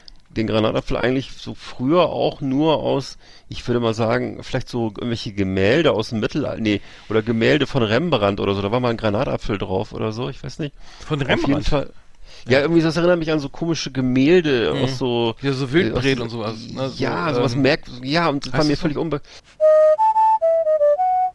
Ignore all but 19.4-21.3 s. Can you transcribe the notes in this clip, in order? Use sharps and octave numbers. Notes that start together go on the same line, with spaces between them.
D#5
A5
A5
E5
D#5
D5
F#5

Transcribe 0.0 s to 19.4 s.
den Granatapfel eigentlich so früher auch nur aus, ich würde mal sagen, vielleicht so irgendwelche Gemälde aus dem Mittelalter, nee, oder Gemälde von Rembrandt oder so, da war mal ein Granatapfel drauf oder so, ich weiß nicht. Von Rembrandt? Auf jeden Fall. Ja, irgendwie, das erinnert mich an so komische Gemälde mhm. aus so. Ja, so Wildbret und sowas. Ne? So, ja, sowas ähm, merkt, ja, und das war mir völlig unbe,